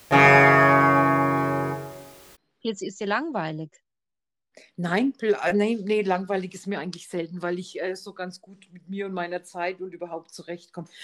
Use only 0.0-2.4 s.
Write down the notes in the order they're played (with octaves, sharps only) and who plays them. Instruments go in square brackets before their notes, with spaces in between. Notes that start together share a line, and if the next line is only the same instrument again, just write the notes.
[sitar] F#2 C#3 E3